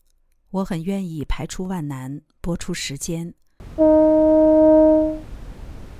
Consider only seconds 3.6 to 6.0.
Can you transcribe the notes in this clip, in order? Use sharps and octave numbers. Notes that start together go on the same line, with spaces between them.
D#4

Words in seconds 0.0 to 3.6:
我很愿意排除万难，拨出时间，